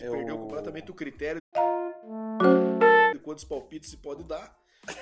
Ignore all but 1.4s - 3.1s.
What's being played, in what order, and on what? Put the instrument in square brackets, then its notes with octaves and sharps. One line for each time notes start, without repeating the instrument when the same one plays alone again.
[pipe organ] F4 [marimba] D#5 F5 A#5
[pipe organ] A3
[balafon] F#3 C#4 [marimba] F#4 C5
[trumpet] A4 [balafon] A#4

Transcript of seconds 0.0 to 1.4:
eu... perdeu completamente o critério